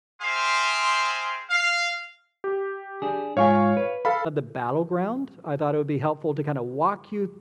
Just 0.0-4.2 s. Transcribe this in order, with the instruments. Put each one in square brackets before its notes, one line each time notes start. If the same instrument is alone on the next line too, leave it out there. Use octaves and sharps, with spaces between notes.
[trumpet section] C4 G#4 C5 E5 F5 C6
F5
[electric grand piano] G4
[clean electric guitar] D4 G#4
[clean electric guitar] G#2 F4 G#5 [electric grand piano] C#5 F5 C#6
[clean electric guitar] B4
[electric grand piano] A4 F5 B5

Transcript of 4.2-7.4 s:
of the battleground, I thought it would be helpful to kind of walk you